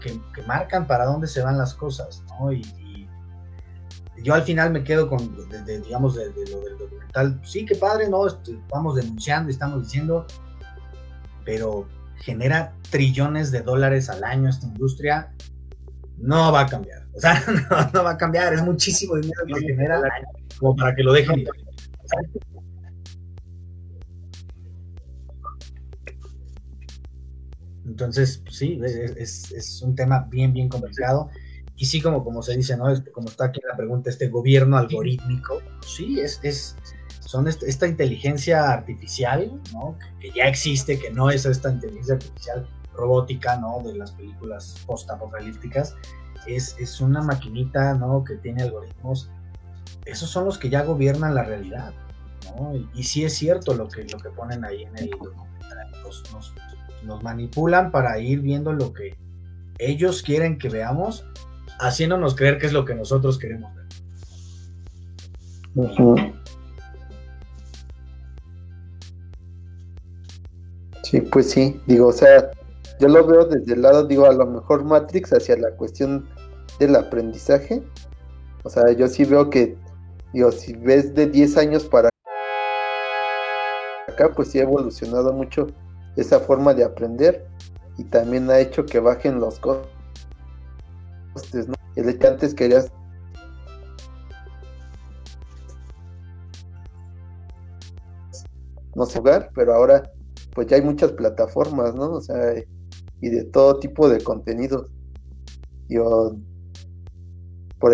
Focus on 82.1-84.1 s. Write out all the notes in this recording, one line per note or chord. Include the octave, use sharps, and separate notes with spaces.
G#4 C5 E5 F#5 G#5